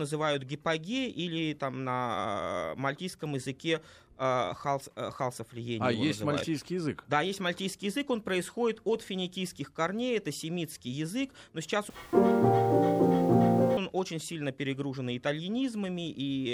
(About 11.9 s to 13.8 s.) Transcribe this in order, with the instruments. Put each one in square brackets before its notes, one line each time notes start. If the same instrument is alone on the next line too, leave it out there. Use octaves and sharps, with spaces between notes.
[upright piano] G3 A#3 F4
A#2 A#3 G4
F3 D4 G4 A#4
F3 C4 G4 A#4
A#2 F3 A#3 G4
A#3 G4 C5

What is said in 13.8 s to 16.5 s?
он очень сильно перегружен и итальянизмами, и